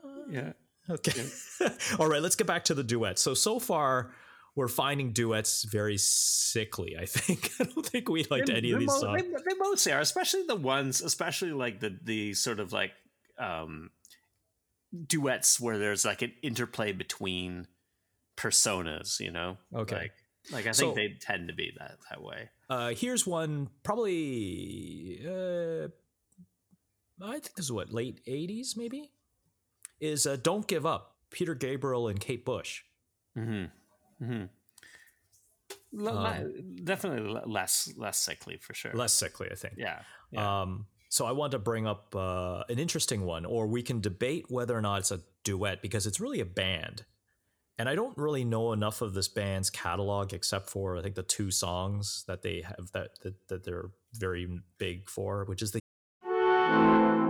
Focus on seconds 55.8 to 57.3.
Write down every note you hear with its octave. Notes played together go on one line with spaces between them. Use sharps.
F#4 A4
E3 A3 C4